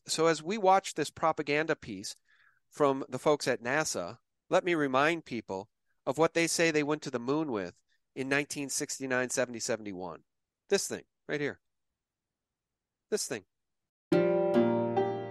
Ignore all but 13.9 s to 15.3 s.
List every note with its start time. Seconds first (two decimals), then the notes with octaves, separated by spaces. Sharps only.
14.12 F3 G3
14.54 A#2 A#3
14.97 G4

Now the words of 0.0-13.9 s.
So as we watch this propaganda piece from the folks at NASA, let me remind people of what they say they went to the moon with in 1969, 70, 71. This thing right here. This thing.